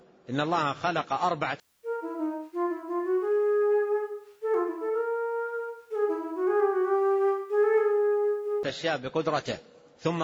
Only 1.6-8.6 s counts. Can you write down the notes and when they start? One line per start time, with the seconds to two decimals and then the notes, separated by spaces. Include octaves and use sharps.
1.84 A#4
2.02 E4
2.18 D#4
2.53 F4
2.70 E4
2.87 F4
3.05 F#4
3.21 G#4
4.42 A4
4.54 F4
4.67 E4
4.80 A4
4.94 A#4
5.91 A4
5.95 G#4
6.08 E4
6.21 E4
6.35 F#4
6.47 G#4
6.60 G4
6.73 F#4
6.85 G4
7.50 G#4
7.63 A4
7.77 G#4
8.45 G#4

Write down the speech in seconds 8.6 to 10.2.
أشياء بقدرته ثم